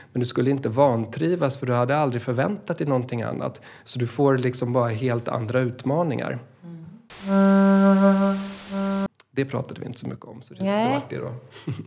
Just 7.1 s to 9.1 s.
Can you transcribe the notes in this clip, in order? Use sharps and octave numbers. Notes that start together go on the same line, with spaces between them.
G3
G3